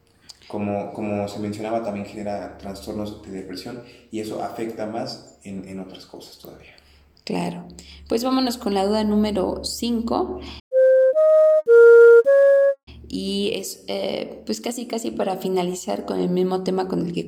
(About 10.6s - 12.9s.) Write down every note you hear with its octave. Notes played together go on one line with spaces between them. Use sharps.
C5
D#5
A#4
C#5